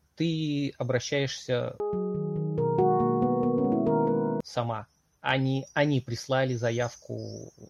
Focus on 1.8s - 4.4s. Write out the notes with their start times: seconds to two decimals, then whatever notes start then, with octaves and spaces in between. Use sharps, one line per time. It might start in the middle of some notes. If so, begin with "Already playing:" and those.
Already playing: G#4
1.93 F#3
2.15 D#3
2.36 D#3
2.58 B2 A#4
2.78 G#3 F#4
3.00 B2 A#3
3.21 G#3 B3
3.43 D#3 B3
3.58 C#4
3.64 G#3
3.72 E4
3.86 D#3 A#4
4.07 G#3 B4